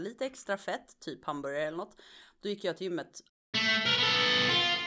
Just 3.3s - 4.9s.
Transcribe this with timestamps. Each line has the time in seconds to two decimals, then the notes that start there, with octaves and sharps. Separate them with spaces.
3.54 A3
3.86 A#4 B4
3.98 B3 A4
4.49 F4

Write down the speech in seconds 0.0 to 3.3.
lite extra fett, typ hamburgare eller något. Då gick jag till gymmet